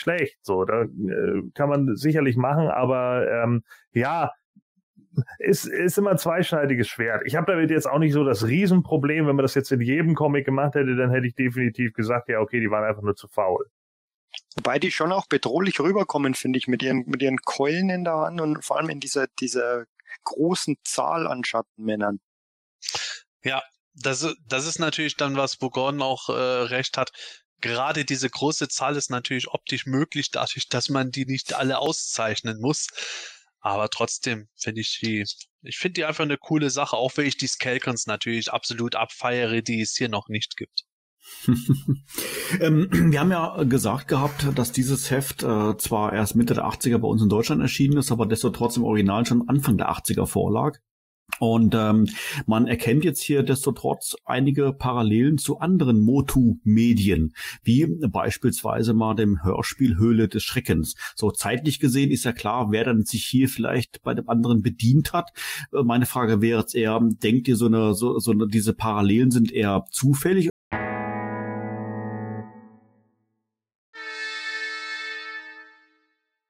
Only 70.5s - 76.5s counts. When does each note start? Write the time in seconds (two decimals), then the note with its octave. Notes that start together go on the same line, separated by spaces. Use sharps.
70.73 A2 G#3 B3
73.95 D#4 A4